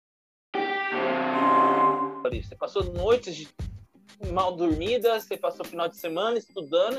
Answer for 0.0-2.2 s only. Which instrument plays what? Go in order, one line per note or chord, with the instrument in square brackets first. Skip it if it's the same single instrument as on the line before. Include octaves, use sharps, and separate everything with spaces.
[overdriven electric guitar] G4
D3 C4
[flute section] C#4 G4 C6